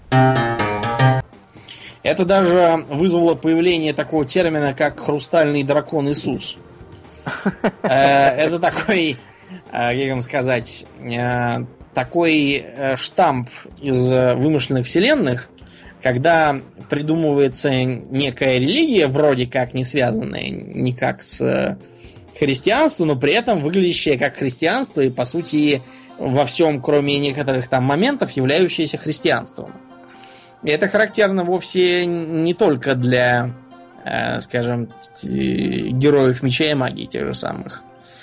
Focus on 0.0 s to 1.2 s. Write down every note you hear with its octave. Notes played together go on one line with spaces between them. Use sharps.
C3
A#2
G#2
A#2
C3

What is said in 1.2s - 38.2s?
Это даже вызвало появление такого термина, как хрустальный дракон Иисус. Э, это такой, э, как вам сказать, э, такой штамп из вымышленных вселенных, когда придумывается некая религия, вроде как не связанная никак с христианством, но при этом выглядящая как христианство и, по сути, во всем, кроме некоторых там моментов, являющаяся христианством. И это характерно вовсе не только для, э, скажем, героев меча и магии тех же самых.